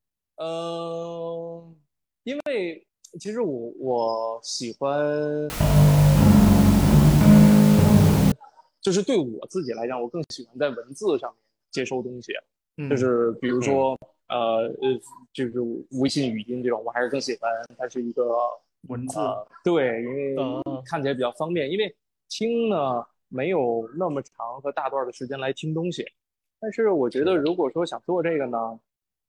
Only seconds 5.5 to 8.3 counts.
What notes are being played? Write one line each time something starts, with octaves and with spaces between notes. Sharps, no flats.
G1
F#1 C#2 G2
G#1 D2
D#3 G#3
G2 D#3 G3 G#3
C2